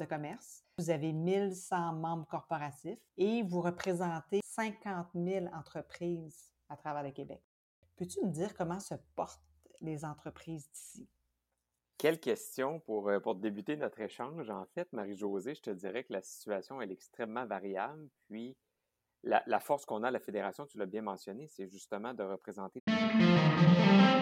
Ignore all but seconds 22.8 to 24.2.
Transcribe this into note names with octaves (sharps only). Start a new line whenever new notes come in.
A3
F3
D#3
F3
F3
A3
G3
C4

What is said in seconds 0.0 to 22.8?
commerce. Vous avez 1100 membres corporatifs et vous représentez 50 000 entreprises à travers le Québec. Peux-tu me dire comment se portent les entreprises d'ici? Quelle question pour, euh, débuter notre échange. En fait, Marie-Josée, je te dirais que la situation est extrêmement variable. La, force qu'on a à la Fédération, tu l'as bien mentionné, c'est justement de représenter